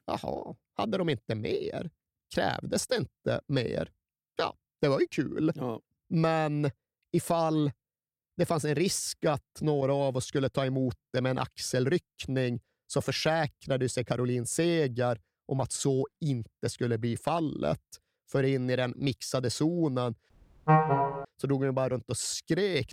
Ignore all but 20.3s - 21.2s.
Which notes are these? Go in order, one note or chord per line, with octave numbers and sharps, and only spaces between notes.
D#3
C#3